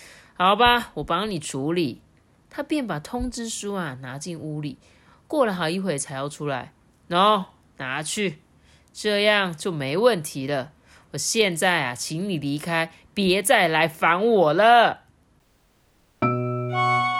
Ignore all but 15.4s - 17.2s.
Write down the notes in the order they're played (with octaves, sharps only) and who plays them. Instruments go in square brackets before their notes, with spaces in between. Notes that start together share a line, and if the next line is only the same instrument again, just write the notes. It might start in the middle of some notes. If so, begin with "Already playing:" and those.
[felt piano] B2 E6 D7
[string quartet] F#5 C#6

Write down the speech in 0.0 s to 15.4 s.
好吧，我帮你处理。他便把通知书啊拿进屋里，过了好一会才要出来。喏，拿去，这样就没问题了。我现在啊，请你离开，别再来烦我了。